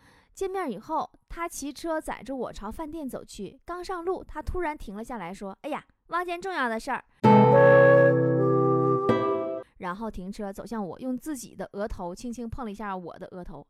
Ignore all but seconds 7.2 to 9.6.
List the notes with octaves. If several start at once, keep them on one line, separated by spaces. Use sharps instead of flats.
C3 E3 G#3 A4
C#5
G4
E4 C5 E5